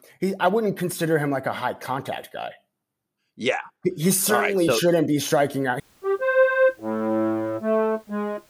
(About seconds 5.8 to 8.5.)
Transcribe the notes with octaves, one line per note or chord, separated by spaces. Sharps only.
G4
C5
A2
A3
G#3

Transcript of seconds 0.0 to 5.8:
he, I wouldn't consider him like a high contact guy. Yeah. He- certainly so- shouldn't be striking out.